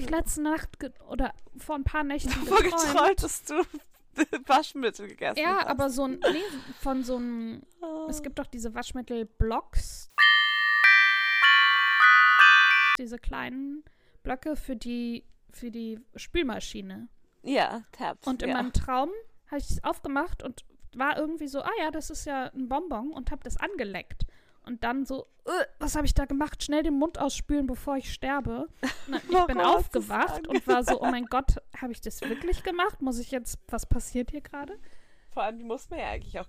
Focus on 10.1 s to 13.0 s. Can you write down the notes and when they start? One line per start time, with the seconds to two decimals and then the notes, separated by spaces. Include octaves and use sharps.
10.18 D6 A6 A#6 C7 G7
10.84 G6 A#6 B6 D7
11.42 C#6 F6 A6 F#7
12.00 D#6 F#6 B6
12.39 D6 G6 A6 D#7 F#7
12.71 D7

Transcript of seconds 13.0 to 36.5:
diese kleinen Blöcke für die, für die Spülmaschine. Ja, Tabs. Und in ja. meinem Traum habe ich es aufgemacht und war irgendwie so, ah ja, das ist ja ein Bonbon und habe das angeleckt. Und dann so, äh, was habe ich da gemacht? Schnell den Mund ausspülen, bevor ich sterbe. Na, ich Warum bin aufgewacht und war so, oh mein Gott, habe ich das wirklich gemacht? Muss ich jetzt, was passiert hier gerade? Vor allem, die muss man ja eigentlich auch